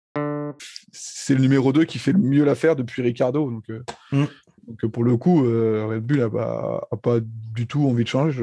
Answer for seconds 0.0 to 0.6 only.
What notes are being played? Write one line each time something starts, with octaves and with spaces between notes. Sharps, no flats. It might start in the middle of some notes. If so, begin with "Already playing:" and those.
D3